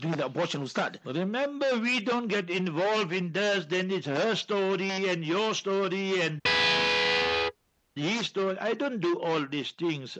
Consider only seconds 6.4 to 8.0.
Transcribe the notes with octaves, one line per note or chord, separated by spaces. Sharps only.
G#4 B4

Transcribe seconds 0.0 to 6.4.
doing the abortion, Ustad. Remember, we don't get involved in this, then it's her story and your story and